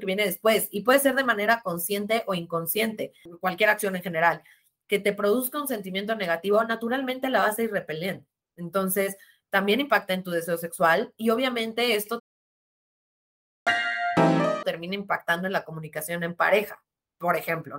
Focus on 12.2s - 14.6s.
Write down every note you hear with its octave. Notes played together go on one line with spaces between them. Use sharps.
F5 G6 G#6 A#6 B6 F7
E3 F#3 A3 C4 D#4 E4
D5 D#5